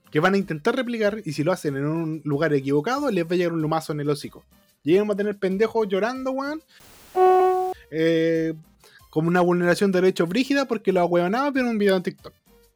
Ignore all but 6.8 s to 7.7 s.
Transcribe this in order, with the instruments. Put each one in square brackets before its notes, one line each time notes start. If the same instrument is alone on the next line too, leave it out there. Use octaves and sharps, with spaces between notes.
[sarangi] F#4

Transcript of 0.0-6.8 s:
Que van a intentar replicar, y si lo hacen en un lugar equivocado, les va a llegar un lumazo en el hocico. Llegamos a tener pendejos llorando, weón.